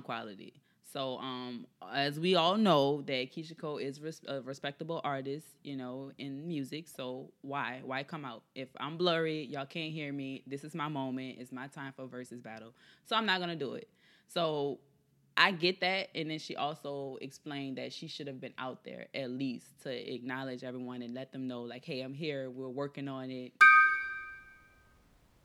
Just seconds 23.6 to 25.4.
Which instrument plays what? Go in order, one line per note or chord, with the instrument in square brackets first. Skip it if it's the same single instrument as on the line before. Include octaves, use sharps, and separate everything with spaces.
[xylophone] D#6 G6 C#7 D7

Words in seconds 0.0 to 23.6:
quality. So, um, as we all know, that Keyshia Cole is res- a respectable artist, you know, in music. So why, why come out? If I'm blurry, y'all can't hear me. This is my moment. It's my time for versus battle. So I'm not gonna do it. So I get that. And then she also explained that she should have been out there at least to acknowledge everyone and let them know, like, hey, I'm here. We're working on it.